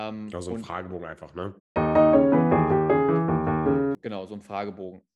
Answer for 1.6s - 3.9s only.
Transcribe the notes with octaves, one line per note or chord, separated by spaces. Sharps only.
D#2 D#4 D#5
D#2 D#4 D#5
C#3 C#4 C#5
E3 B3 B4
D#2 G#4
D#2 G4
C#3 G#4
E3
D#2
D#2
C#3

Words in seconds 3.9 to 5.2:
Genau, so ein Fragebogen.